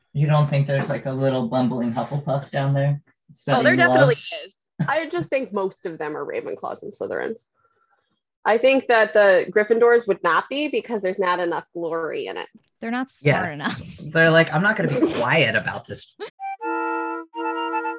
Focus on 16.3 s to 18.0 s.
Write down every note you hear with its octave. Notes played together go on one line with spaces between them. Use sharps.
G5
E4 A#4 A5
E4 A#4 A#5
A5
A#5
A5
A5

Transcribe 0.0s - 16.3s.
you don't think there's like a little bumbling Hufflepuff down there? oh there definitely love? is i just think most of them are ravenclaws and slytherins i think that the gryffindors would not be because there's not enough glory in it They're not Yeah. smart enough. They're like, I'm not gonna be quiet about this